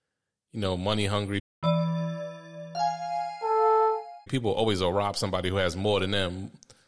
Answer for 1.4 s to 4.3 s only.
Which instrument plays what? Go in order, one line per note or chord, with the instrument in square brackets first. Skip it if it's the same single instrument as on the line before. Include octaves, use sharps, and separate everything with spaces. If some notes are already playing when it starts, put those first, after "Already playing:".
[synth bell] E3 D5
F5 G#5
[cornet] A4